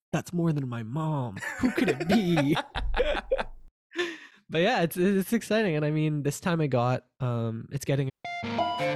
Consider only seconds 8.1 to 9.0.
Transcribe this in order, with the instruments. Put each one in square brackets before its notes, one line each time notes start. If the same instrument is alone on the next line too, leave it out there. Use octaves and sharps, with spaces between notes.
[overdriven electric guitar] F5
G#2 A#3
[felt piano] F5 [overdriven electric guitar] B5
[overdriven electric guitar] D3 [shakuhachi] C5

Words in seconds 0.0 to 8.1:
that's more than my mom. Who could it be? but yeah, it's it's exciting, and I mean, this time I got um, it's getting